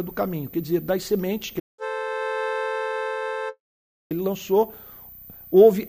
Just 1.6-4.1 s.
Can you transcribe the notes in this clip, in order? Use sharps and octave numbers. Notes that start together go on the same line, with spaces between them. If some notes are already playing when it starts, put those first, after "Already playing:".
A4 C5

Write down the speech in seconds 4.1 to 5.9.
ele lançou, houve